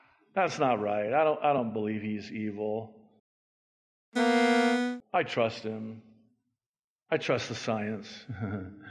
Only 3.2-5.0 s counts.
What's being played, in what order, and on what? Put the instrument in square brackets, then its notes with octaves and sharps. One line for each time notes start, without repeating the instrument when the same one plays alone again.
[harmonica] A#3 [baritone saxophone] B3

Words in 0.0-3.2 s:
that's not right. I don't, I don't believe he's evil.